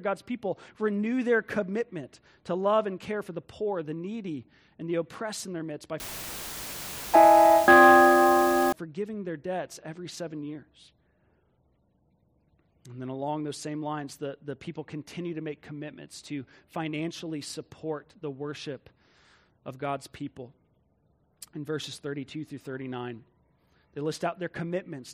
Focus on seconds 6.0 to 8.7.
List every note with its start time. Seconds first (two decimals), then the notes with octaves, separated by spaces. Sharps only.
7.14 E4 D#5 E5 G#5 A5
7.68 C4 F4 D5 G5 D#6 G#6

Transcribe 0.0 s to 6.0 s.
God's people renew their commitment to love and care for the poor, the needy, and the oppressed in their midst by